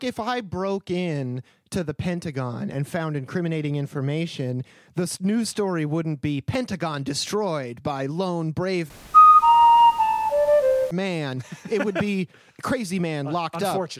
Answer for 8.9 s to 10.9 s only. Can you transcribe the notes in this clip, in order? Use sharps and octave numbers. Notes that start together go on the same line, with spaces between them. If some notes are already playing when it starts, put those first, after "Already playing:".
D#6
A#5
A5
D5
D5
C5